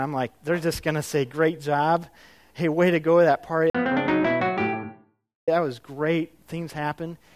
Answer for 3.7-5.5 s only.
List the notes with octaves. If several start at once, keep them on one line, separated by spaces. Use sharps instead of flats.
F3 B3
C4
C#3
D4
F#3 D#4
B2 E4
F#3 F#4
A2 G4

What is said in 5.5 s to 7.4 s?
That was great. Things happened.